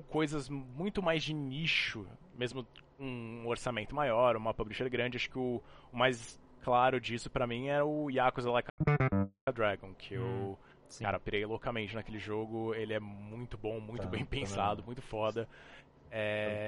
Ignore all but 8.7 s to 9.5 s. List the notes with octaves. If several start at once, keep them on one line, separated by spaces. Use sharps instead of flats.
D#3
D3
C3
G2